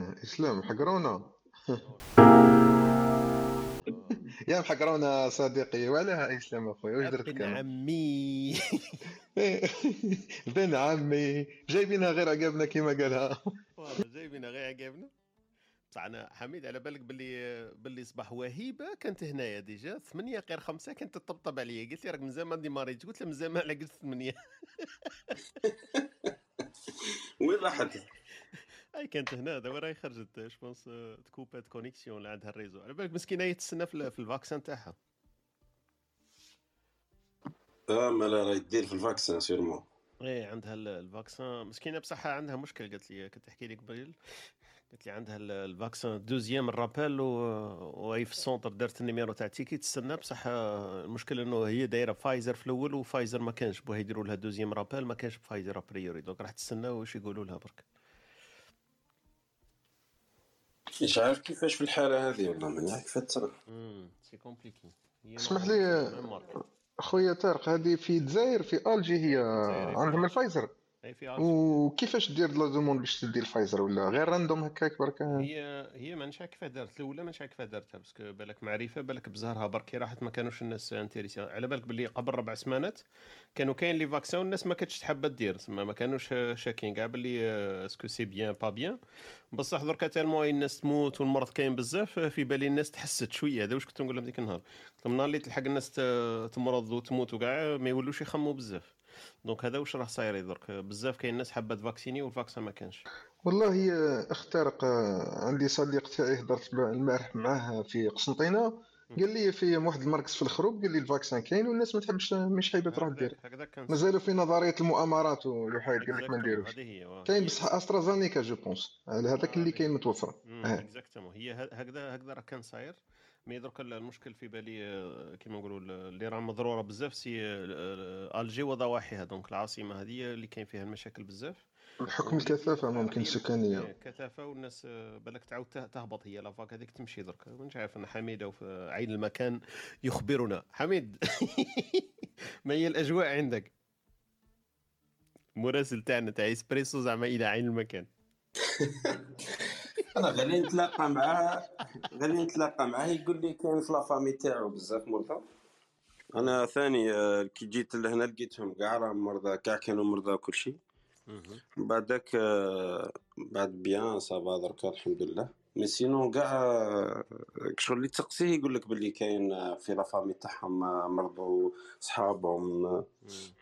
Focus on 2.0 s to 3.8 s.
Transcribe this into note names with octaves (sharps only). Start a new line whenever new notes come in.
C3 A#3 E4 G4 G#4 A#4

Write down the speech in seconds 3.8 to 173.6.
يا محقرونا صديقي وعلاه إسلام اخويا واش درت كان عمي. بن عمي جايبينها غير عقبنا كيما قالها. والله جايبينها غير عقابنا. بصح أنا حميد على بالك باللي باللي صباح وهيبة. كانت هنايا déjà ثمانية غير خمسة كانت تطبطب عليا. قلت لي راك من زمان démarré ت قلت لها من زمان على قلت ثمانية. وين راحت؟ أي كانت هنا دابا راهي خرجت je pense ت coupé ات connexion اللي عندها ال réseau. على بالك مسكينة هي تستنى في ال vaccin تاعها. آه مالا راهي دير في ال vaccin sûrement إيه عندها ال- ال vaccin مسكينة بصح عندها مشكل قالت لي كنت تحكي لي قبل قالت لي عندها ال- ال vaccin deuxième ال rappel و- وهي في ال centre دارت ال numéro تاع ticket تستنى. بصح المشكل إنه هي دايرة فايزر في الأول وفايزر ما كانش بوها يديروا لها deuxième rappel ما كانش بفايزر a priori. donc راح تستنى واش يقولوا لها برك؟ مش عارف كيفاش في الحالة هذه والله ماني عارف كيف تصرف امم c'est compliqué اسمح لي. خويا طارق هذه في الجزائر في الجي هي. عندهم الفايزر. وكيفاش دير la demande باش تدي الفايزر ولا غير random هكاك برك؟ هي هي ما نشاء كيفاه دارت الأولى ما نشاء كيفاه دارتها parce que بالك معرفة بالك بزهرها برك راحت ما كانوش الناس intéressés على بالك باللي قبل ربع سمانات كانوا كاين les vaccins الناس ما كانتش تحب دير تسمى ما كانوش شاكين كاع باللي est-ce que c'est bien pas bien بصح دركا tellement الناس تموت والمرض كاين بزاف في بالي الناس تحست شوية. هذا واش كنت نقول لهم ديك النهار؟ قلت لهم النهار اللي تلحق الناس تمرض وتموت وكاع ما يولوش يخموا بزاف. donc هذا واش راه صاير درك بزاف كاين الناس حابة تفاكسيني وال vaccin ما كانش. والله يا اخ طارق آه، عندي صديق تاعي هضرت البارح معاه في قسنطينة. قال لي في واحد المركز في الخروب قال لي ال vaccin كاين والناس ما تحبش مش حابة تروح دير. مازالوا في نظرية المؤامرات والحايد قال لك ما. نديروش. هي. كاين بصح AstraZeneca je pense. على هذاك اللي كاين متوفر آه. exactement هي ه- هكذا هكذا راه كان صاير. mais درك ال- المشكل في بالي آه، كيما نقولوا ال- اللي راه مضرورة بزاف سي آه، ألجي وضواحيها. donc العاصمة هذه اللي كاين فيها المشاكل بزاف. بحكم الكثافة ممكن السكانيه آه، كثافة والناس آه، بالك تعاود ته- تهبط هي. la vague هذيك تمشي درك. مش عارف أنا حميده وفي عين المكان يخبرنا. حميد ما هي الأجواء عندك؟ مراسل تاعنا تاع إسبريسو زعما إلى عين المكان. أنا غالي نتلاقى معاه غالي نتلاقى معاه يقول لي كاين في la famille تاعو بزاف مرضى. أنا ثاني آه، كي جيت لهنا لقيتهم كاع راهم مرضى كاع كانوا مرضى وكل شيء بعدك آه، بعد bien ça va درك الحمد لله mais sinon كاع آه، شغل اللي تسقسيه يقول لك باللي كاين آه، في la famille تاعهم آه، مرضوا صحابهم آه،